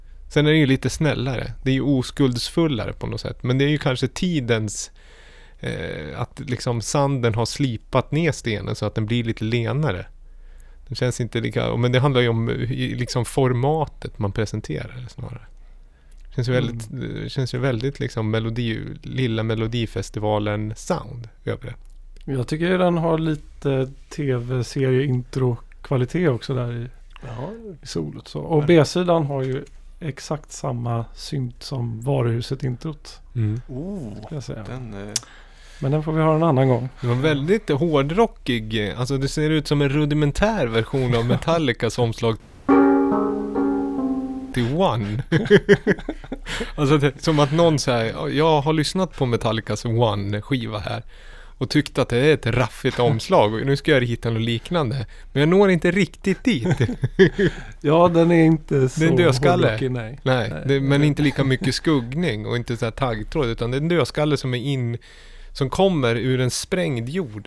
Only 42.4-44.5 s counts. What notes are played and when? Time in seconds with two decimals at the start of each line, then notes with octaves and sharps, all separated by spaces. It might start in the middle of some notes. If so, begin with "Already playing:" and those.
42.69 C#4 G4 A#4
43.12 G#3
43.55 C#4 G4 A#4
43.98 C4